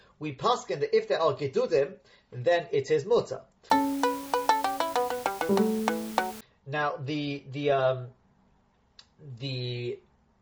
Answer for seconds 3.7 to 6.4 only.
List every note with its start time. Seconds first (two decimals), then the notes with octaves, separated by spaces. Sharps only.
3.71 C#4 A4
4.03 B4
4.34 B4
4.49 A4
4.64 G4
4.80 E4
4.96 B3
5.10 B3
5.26 G3
5.41 E3
5.49 G3
5.57 F#3 A3
5.88 E3
6.18 F#3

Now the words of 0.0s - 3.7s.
We paskin that if there are gedudim, then it is mutter.